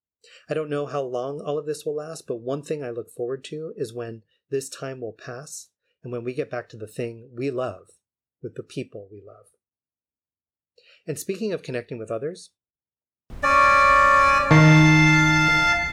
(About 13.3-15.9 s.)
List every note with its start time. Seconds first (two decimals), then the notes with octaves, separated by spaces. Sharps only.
13.43 C#4 D5
14.51 D#3 F5 A5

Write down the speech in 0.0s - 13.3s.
I don't know how long all of this will last, but one thing I look forward to is when this time will pass and when we get back to the thing we love with the people we love. And speaking of connecting with others,